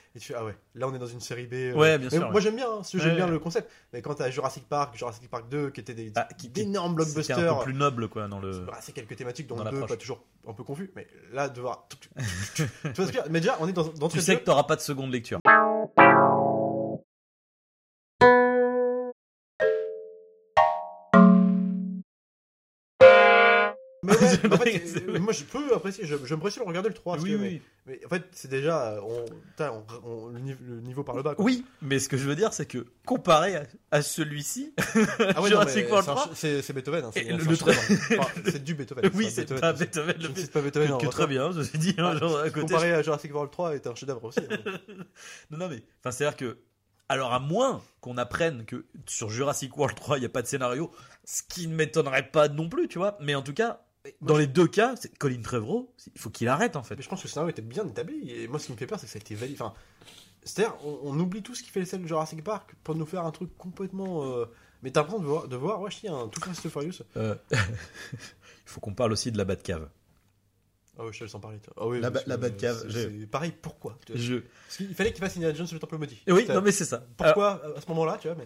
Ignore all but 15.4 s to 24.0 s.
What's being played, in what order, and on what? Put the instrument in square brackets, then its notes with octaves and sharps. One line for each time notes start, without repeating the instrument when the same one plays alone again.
[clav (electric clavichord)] A3 D#4 G#4 A4
A2 C#3 F3 E4 G4
[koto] B3
[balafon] A4 C5 D#5
D#5 F5 G5 G#5 A#5 C#6
F#3 A3 G#4 C6 D6
[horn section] G#3 A#3 [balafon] C5